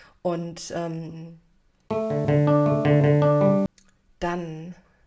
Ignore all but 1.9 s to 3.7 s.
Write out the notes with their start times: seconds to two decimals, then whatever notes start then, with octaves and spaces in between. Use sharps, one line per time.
1.91 A3
2.10 D3
2.28 D3
2.47 D4
2.66 A3
2.85 D3
3.04 D3
3.22 D4
3.41 G3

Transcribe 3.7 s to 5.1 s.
dann